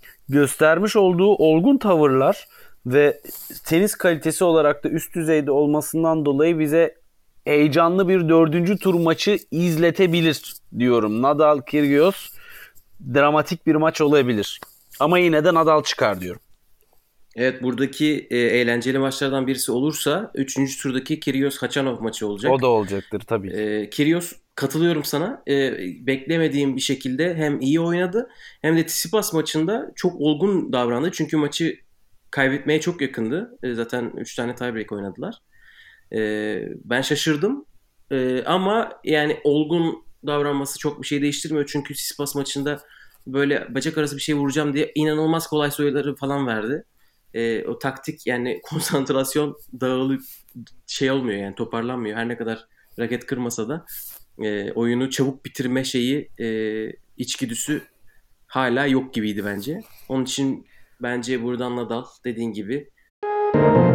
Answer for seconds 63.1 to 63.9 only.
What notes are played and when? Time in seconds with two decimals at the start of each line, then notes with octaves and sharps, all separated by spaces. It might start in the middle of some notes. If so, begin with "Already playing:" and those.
63.23 G#4
63.54 D3 A3 A#3 D#4 A#4 C5
63.75 B2 F3 C5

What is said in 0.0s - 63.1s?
göstermiş olduğu olgun tavırlar ve tenis kalitesi olarak da üst düzeyde olmasından dolayı bize heyecanlı bir dördüncü tur maçı izletebilir diyorum. Nadal Kyrgios dramatik bir maç olabilir. Ama yine de Nadal çıkar diyorum. Evet buradaki e, eğlenceli maçlardan birisi olursa 3. turdaki Kyrgios Hachanov maçı olacak. O da olacaktır tabii. E, Kyrgios katılıyorum sana. E, beklemediğim bir şekilde hem iyi oynadı hem de Tsitsipas maçında çok olgun davrandı. Çünkü maçı kaybetmeye çok yakındı. E, zaten 3 tane tiebreak oynadılar. E, ben şaşırdım. E, ama yani olgun davranması çok bir şey değiştirmiyor. Çünkü Tsitsipas maçında böyle bacak arası bir şey vuracağım diye inanılmaz kolay sayıları falan verdi. E, o taktik yani konsantrasyon dağılıp şey olmuyor yani toparlanmıyor. Her ne kadar raket kırmasa da e, oyunu çabuk bitirme şeyi e, içgüdüsü hala yok gibiydi bence. Onun için bence buradan Nadal dediğin gibi